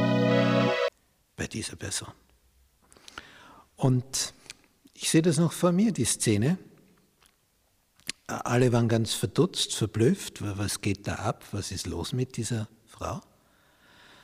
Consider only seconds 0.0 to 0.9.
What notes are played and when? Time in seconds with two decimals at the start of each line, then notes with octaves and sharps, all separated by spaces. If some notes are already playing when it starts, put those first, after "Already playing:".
Already playing: B2 F#3 A3 C#4 B4 D#5
0.26 C#5 E5